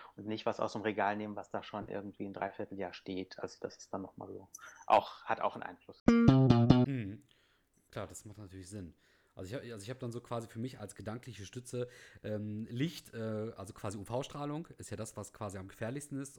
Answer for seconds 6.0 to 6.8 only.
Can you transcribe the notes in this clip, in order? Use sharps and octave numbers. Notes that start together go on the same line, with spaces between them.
A#3
C3
A#2
B2